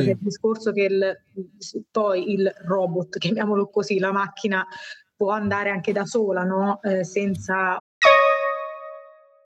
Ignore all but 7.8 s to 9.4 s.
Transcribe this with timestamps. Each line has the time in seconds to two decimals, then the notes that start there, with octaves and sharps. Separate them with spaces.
8.02 C#5 D#5 C#6 D#6 A#6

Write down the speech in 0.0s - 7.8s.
sì. il discorso che il, poi il robot, chiamiamolo così, la macchina può andare anche da sola, no? eh, senza